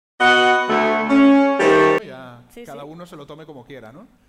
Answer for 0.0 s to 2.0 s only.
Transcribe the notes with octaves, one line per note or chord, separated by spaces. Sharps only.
B3 F#4 D#5 F#5
D2 A3
C#4
D#3 G3 A3 B3 G4 C5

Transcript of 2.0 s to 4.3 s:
Sí. Ya cada uno se lo tome como quiera, ¿no?